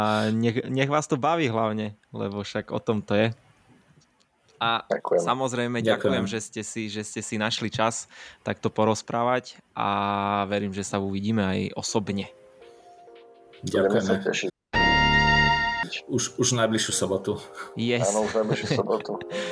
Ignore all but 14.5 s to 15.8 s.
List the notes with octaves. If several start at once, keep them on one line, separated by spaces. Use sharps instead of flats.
D1 F5 A#5